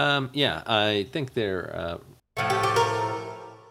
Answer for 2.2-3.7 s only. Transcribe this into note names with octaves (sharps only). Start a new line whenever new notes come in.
A2 F3 A3
G4
G4
A#4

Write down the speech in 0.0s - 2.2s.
Um, yeah, I think they're uh,